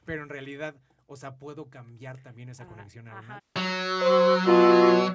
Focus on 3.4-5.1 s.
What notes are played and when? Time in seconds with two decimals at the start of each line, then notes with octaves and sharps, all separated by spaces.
3.56 F#3
4.02 C5
4.47 B2 F4